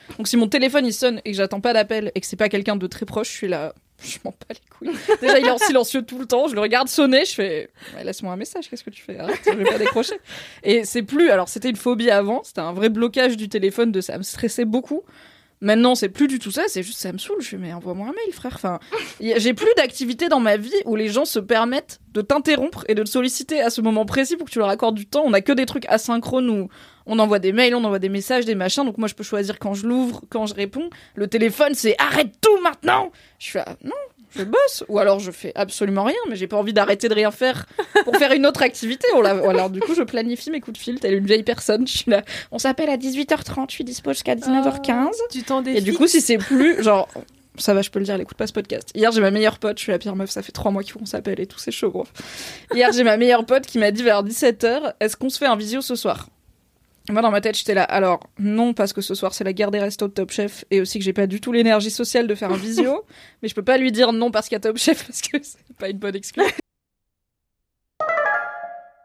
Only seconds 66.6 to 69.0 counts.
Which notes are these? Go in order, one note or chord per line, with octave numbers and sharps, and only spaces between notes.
D#5
E5
D5
G#5
F5